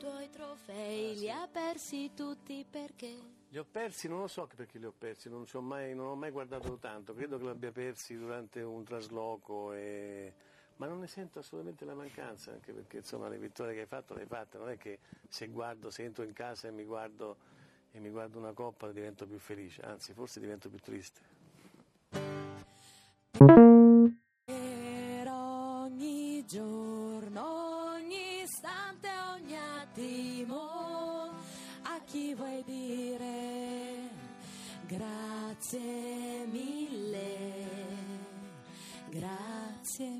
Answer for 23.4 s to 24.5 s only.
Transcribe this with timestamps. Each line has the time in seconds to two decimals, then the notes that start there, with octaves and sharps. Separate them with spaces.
23.41 C#3
23.49 E4
23.57 A#3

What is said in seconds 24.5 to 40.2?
Giorno, ogni istante, ogni attimo, a chi vuoi dire Grazie mille, grazie